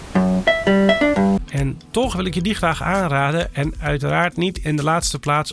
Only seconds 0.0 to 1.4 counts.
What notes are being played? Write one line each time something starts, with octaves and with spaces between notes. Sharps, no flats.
F#2
E5
G3
E5
D4
G2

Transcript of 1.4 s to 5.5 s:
En toch wil ik je die graag aanraden en uiteraard niet in de laatste plaats